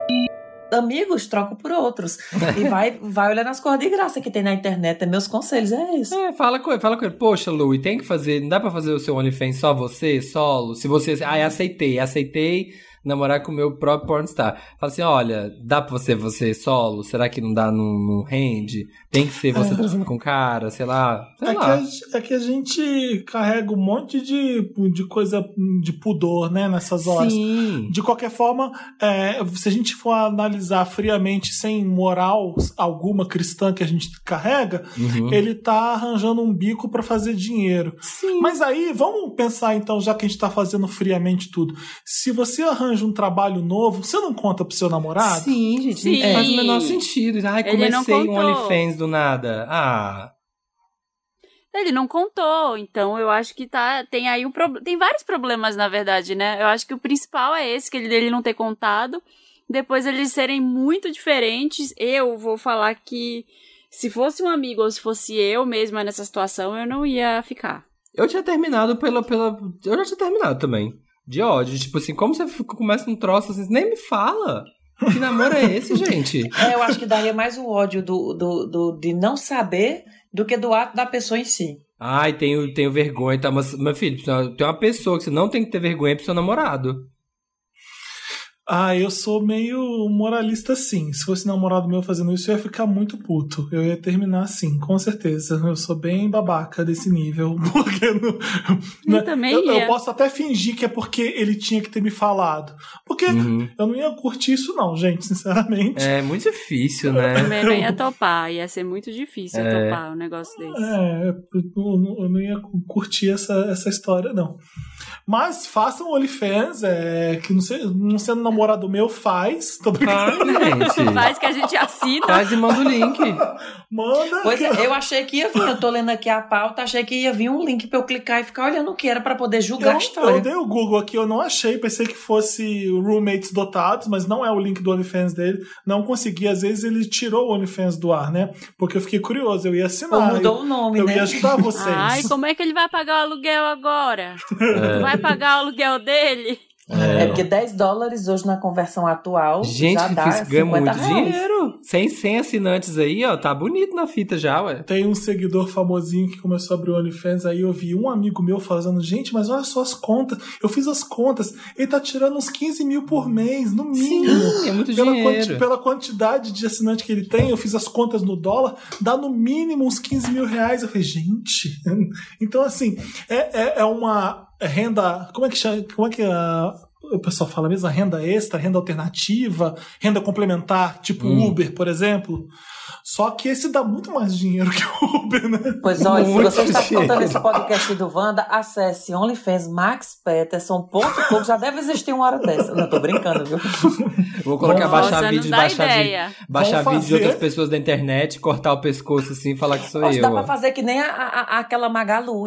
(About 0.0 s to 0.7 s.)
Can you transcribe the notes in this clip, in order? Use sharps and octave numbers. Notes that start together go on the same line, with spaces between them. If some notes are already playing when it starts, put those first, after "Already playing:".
Already playing: D5 E5
B3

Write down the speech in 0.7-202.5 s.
Amigos, troco por outros. e vai, vai olhando as coisas de graça que tem na internet. É meus conselhos, é isso. É, fala com ele, fala com ele. Poxa, Lu, e tem que fazer, não dá pra fazer o seu OnlyFans só você, solo? Se você, ah, aceitei, aceitei namorar com o meu próprio pornstar. Fala assim, olha, dá pra você, você solo? Será que não dá, não, não rende? Tem que ser você É. transando com cara, sei lá, sei É que, lá. a, é que a gente carrega um monte de, de coisa de pudor, né, nessas horas. Sim. De qualquer forma, é, se a gente for analisar friamente, sem moral alguma cristã que a gente carrega, Uhum. ele tá arranjando um bico pra fazer dinheiro. Sim. Mas aí, vamos pensar então, já que a gente tá fazendo friamente tudo. Se você arranja um trabalho novo, você não conta pro seu namorado? Sim, gente, Sim. não faz o menor sentido. Ai, Ele não comecei um contou. OnlyFans do nada. Ah, Ele não contou, então eu acho que tá tem aí um problema, tem vários problemas na verdade, né? Eu acho que o principal é esse que ele dele não ter contado, depois eles serem muito diferentes. Eu vou falar que se fosse um amigo ou se fosse eu mesma nessa situação, eu não ia ficar. eu tinha terminado pela, pela. Eu já tinha terminado também. De ódio. Tipo assim, como você começa um troço assim, nem me fala. Que namoro é esse, gente? É, eu acho que daria mais o ódio do, do, do- de não saber do que do ato da pessoa em si. Ai, tenho, tenho vergonha, tá? Mas, meu filho, tem uma pessoa que você não tem que ter vergonha pro seu namorado. Ah, eu sou meio moralista sim. Se fosse namorado meu fazendo isso, eu ia ficar muito puto. Eu ia terminar assim, com certeza. Eu sou bem babaca desse nível. Porque não, né? também eu, eu posso até fingir que é porque ele tinha que ter me falado. Porque Uhum. eu não ia curtir isso, não, gente, sinceramente. É muito difícil, né? Também não ia topar, ia ser muito difícil É. topar um negócio desse. É, eu não, eu não ia curtir essa, essa história, não. Mas façam OnlyFans, é, que não, sei, não sendo namorado meu, faz. Tô brincando. Gente. Faz que a gente assina. Faz e manda o link. Manda. Pois é, eu achei que ia vir. Eu tô lendo aqui a pauta, achei que ia vir um link pra eu clicar e ficar olhando o que era pra poder julgar a Eu, história. eu dei o Google aqui, eu não achei, pensei que fosse roommates dotados, mas não é o link do OnlyFans dele. Não consegui, às vezes ele tirou o OnlyFans do ar, né? Porque eu fiquei curioso, eu ia Ou assinar. mudou eu, o nome, eu né? ia ajudar vocês. Ai, como é que ele vai pagar o aluguel agora? É. Vai pagar o aluguel dele? É porque 10 dólares hoje na conversão atual Gente, já dá fiz, ganha 50 muito reais. dinheiro. Sem, sem assinantes aí, ó. Tá bonito na fita já, ué. Tem um seguidor famosinho que começou a abrir o OnlyFans, aí eu vi um amigo meu falando, gente, mas olha só as contas, eu fiz as contas, ele tá tirando uns 15 mil por mês, no mínimo. Sim, é muito Pela, dinheiro. quanti- pela quantidade de assinante que ele tem, eu fiz as contas no dólar, dá no mínimo uns 15 mil reais. Eu falei, gente. Então, assim, é, é, é uma renda. Como é que chama? Como é que a- o pessoal fala mesmo? A renda extra, renda alternativa, renda complementar, tipo Hum. Uber, por exemplo. Só que esse dá muito mais dinheiro que o Uber, né? Pois olha, se você está escutando esse podcast do Wanda, acesse OnlyFans Max Peterson.com. Já deve existir uma hora dessa. Não, tô brincando, viu? Vou colocar, Nossa, baixar não vídeo, dá baixar baixar Vamos vídeo de outras pessoas da internet, cortar o pescoço assim e falar que sou Poxa, eu. dá pra fazer que nem a, a- a- aquela Magalu.